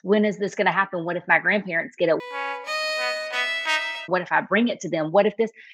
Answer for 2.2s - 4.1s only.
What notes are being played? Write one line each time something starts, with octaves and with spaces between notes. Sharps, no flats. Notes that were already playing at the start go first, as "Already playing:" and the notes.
Already playing: B4
C#4
D#5
B3
B3 E5
D#4 E5